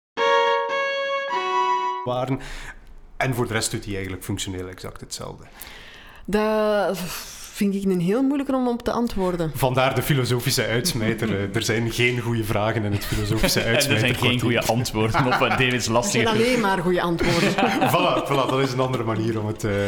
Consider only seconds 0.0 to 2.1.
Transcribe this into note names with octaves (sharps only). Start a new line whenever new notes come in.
A#4 C#5
C#5
F#4 B5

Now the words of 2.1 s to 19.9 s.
waren. En voor de rest doet hij eigenlijk functioneel exact hetzelfde. Dat vind ik een heel moeilijke om op te antwoorden. Vandaar de filosofische uitsmijter. Eh, er zijn geen goede vragen in het filosofische uitsmijter. er zijn geen goede antwoorden op David's lastige... Er zijn alleen maar goede antwoorden. voilà, voilà, dat is een andere manier om het, uh,